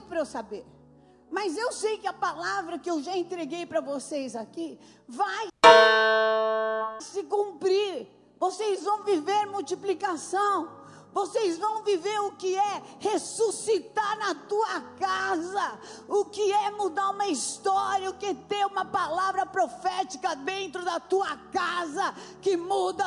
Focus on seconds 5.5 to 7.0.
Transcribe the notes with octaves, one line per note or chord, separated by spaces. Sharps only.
A3 A#4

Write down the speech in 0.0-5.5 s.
para eu saber. Mas eu sei que a palavra que eu já entreguei para vocês aqui vai